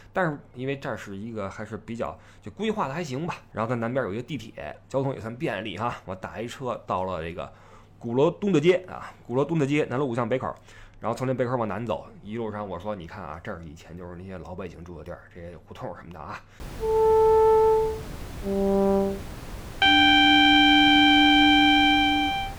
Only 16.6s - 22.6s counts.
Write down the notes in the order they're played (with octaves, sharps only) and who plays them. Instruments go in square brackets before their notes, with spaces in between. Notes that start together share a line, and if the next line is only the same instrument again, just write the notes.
[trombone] A4
G3
[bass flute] D4 [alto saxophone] G5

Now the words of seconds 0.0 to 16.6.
但是因为这是一个还是比较就规划的还行吧，然后它南边有一个地铁，交通也算便利哈。我打一车到了这个鼓楼东大街啊，鼓楼东大街南锣鼓巷北口。然后从那贝壳往南走，一路上我说：“你看啊，这儿以前就是那些老北京住的地儿，这些胡同什么的啊。